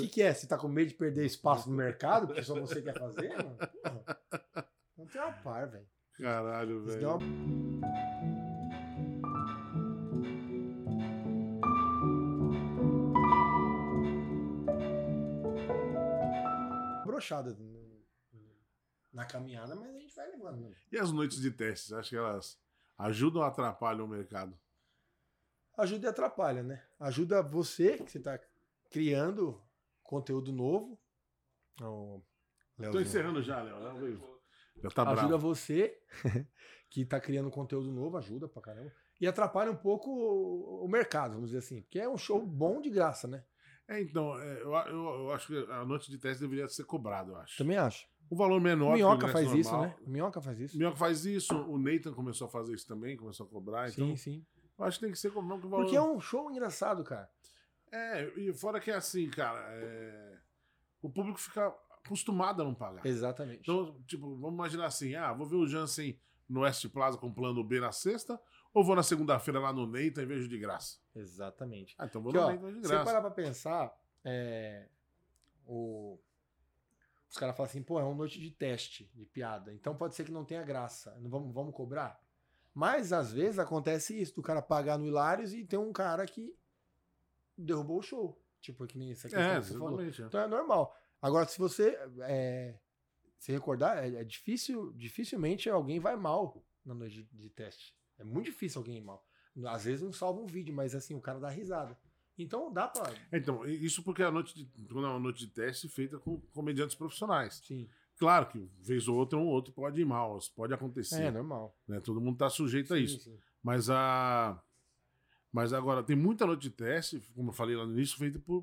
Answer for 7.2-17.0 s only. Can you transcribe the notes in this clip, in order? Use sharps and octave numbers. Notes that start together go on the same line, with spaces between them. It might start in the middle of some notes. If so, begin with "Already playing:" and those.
Already playing: D2
D3 B3
A2 F#5
E3 A3
E2
D3 B3
D6
A2 E6
E3 A3
B2
F#3 B3
A2
A3
E2 D6
D3 F#3
D2
D3 B3
D2 B5
D6
B5
D3 F#3 A3
D2
D3 F#3
D2 D5
D3 A3
D2 A4
B4
D3 B3
E5
B2 F#5
E6
B3
E6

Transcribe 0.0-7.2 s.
que, que é? Você tá com medo de perder espaço no mercado, porque só você quer fazer, mano? Porra. Não tem uma par, velho. Caralho, Isso deu uma velho.